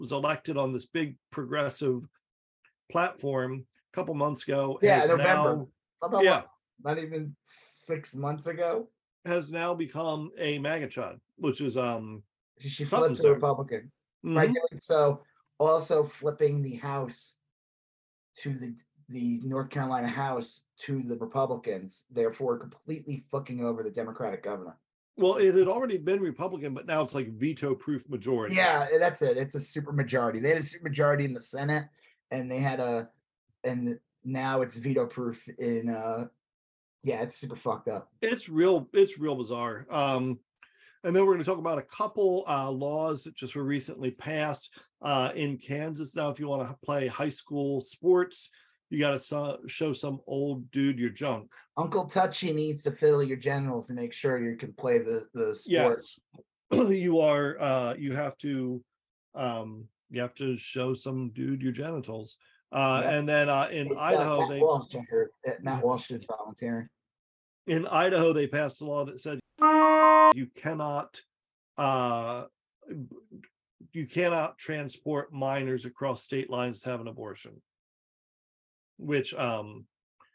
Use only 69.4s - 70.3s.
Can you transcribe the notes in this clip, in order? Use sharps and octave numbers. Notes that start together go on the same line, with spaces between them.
D#4 D#6
C#6
C6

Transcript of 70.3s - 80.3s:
you cannot uh you cannot transport minors across state lines to have an abortion which um